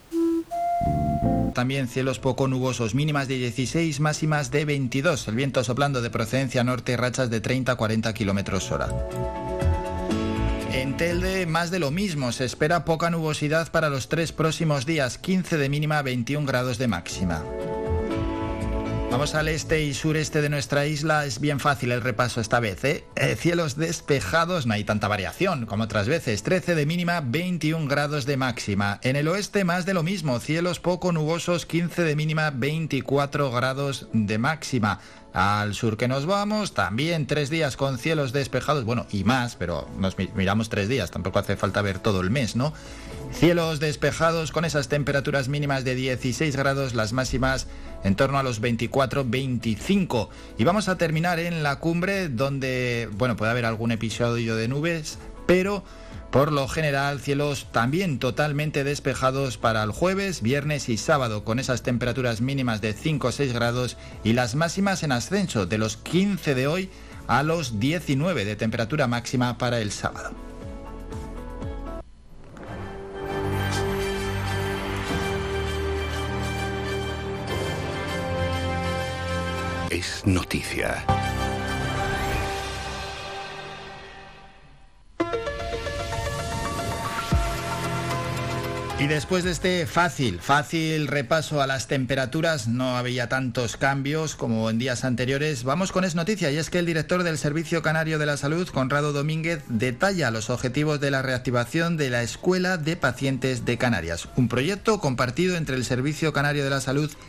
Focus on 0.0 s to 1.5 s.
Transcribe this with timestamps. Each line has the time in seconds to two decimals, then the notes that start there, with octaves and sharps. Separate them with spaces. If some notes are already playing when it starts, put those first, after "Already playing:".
0.12 E4
0.51 F5
0.81 F1 D2
1.22 A#1 A2 C4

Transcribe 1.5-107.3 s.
también cielos poco nubosos. Mínimas de 16, máximas de 22. El viento soplando de procedencia norte, rachas de 30 a 40 kilómetros hora. En Telde, más de lo mismo. Se espera poca nubosidad para los tres próximos días. 15 de mínima, 21 grados de máxima. Vamos al este y sureste de nuestra isla. Es bien fácil el repaso esta vez. ¿eh? Eh, cielos despejados, no hay tanta variación como otras veces. 13 de mínima, 21 grados de máxima. En el oeste más de lo mismo. Cielos poco nubosos, 15 de mínima, 24 grados de máxima. Al sur que nos vamos, también tres días con cielos despejados, bueno, y más, pero nos mi- miramos tres días, tampoco hace falta ver todo el mes, ¿no? Cielos despejados con esas temperaturas mínimas de 16 grados, las máximas en torno a los 24-25. Y vamos a terminar en la cumbre donde, bueno, puede haber algún episodio de nubes, pero por lo general cielos también totalmente despejados para el jueves, viernes y sábado con esas temperaturas mínimas de 5 o 6 grados y las máximas en ascenso de los 15 de hoy a los 19 de temperatura máxima para el sábado. Es noticia. Y después de este fácil, fácil repaso a las temperaturas, no había tantos cambios como en días anteriores. Vamos con Es Noticia y es que el director del Servicio Canario de la Salud, Conrado Domínguez, detalla los objetivos de la reactivación de la Escuela de Pacientes de Canarias, un proyecto compartido entre el Servicio Canario de la Salud